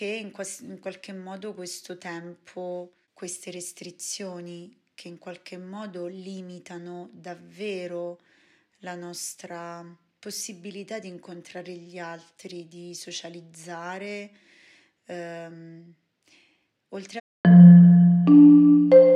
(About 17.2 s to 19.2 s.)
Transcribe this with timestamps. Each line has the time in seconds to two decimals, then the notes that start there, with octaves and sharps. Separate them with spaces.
17.45 F3
18.27 D4
18.92 C5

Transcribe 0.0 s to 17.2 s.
in, quas- in qualche modo questo tempo, queste restrizioni che in qualche modo limitano davvero la nostra possibilità di incontrare gli altri, di socializzare, ehm, oltre